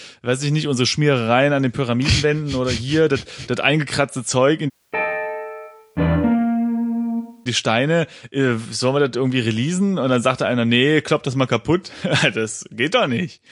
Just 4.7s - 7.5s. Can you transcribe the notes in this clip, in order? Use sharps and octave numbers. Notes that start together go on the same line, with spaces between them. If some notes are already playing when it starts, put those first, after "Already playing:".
A4 D#5 G5 A5
E2 D4 B4 D5
A#3